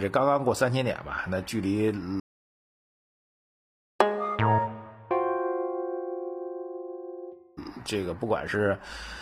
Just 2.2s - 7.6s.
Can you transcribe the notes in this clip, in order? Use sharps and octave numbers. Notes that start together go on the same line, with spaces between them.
G#3
F5 D6 D#6
A2 A#4 C#5 A#5
F4 F#4 C5 G5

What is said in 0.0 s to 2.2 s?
这刚刚过三千点吧， 那距离